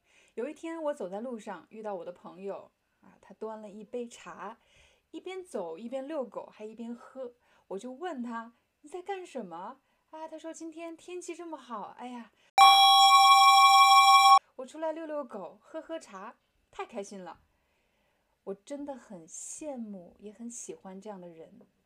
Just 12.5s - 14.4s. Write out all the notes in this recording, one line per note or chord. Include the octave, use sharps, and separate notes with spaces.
G5 C#6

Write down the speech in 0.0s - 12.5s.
有一天，我走在路上，遇到我的朋友啊，他端了一杯茶。一边走一边遛狗，还一边喝。我就问他你在干什么啊？他说今天天气这么好，哎呀，